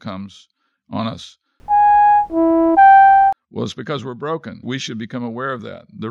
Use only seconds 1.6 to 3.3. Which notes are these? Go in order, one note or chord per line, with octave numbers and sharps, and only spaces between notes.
G#5
E4
G5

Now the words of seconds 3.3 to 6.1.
Well, it's because we're broken. We should become aware of that. The